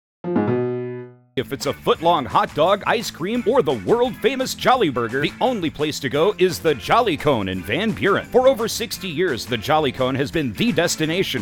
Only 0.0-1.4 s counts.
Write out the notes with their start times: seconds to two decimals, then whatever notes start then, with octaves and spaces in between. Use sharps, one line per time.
0.24 F3
0.36 G#2
0.47 B2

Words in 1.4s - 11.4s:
if it's a foot long hot dog, ice cream, or the world famous Jolly Burger, the only place to go is the Jolly Cone in Van Buren. For over 60 years, the Jolly Cone has been the destination